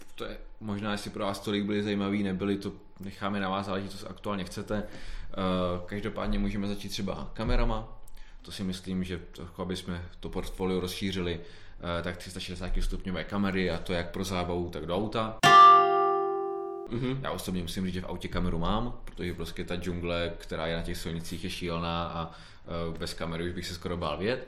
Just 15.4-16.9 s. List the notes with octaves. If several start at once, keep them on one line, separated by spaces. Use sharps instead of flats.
F4 G4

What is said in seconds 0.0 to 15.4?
to je, možná, jestli pro vás tolik byly zajímavý, nebyly, to necháme na vás, záleží, co aktuálně chcete. Uh, každopádně můžeme začít třeba kamerama. To si myslím, že trochu, aby jsme to portfolio rozšířili, tak 360 stupňové kamery a to jak pro zábavu, tak do auta.